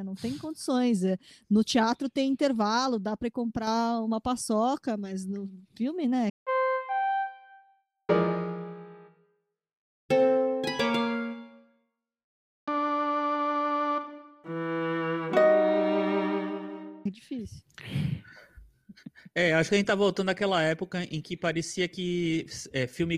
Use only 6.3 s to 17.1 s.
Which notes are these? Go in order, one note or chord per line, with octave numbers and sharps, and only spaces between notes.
C5
G5
E3 F3 G#3 G#4 A#4 D5
C4 A4
G#5 B5
A#3 C#5 D6
F5
D4
E3
G3 D#4 F#4 D#5